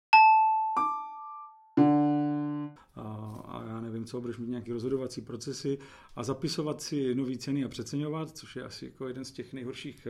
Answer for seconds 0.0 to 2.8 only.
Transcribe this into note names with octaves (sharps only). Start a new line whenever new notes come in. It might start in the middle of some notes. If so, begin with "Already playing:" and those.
A5
D6
D3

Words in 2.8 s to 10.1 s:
a já nevím, co, budeš mít nějaké rozhodovací procesy a zapisovat si nové ceny a přeceňovat, což je asi jako jeden z těch nejhorších